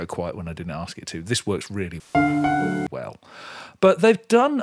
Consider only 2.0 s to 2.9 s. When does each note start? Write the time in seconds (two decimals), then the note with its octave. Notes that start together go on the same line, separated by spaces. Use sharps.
2.15 D3 F5
2.44 F#5
2.59 F#3 A3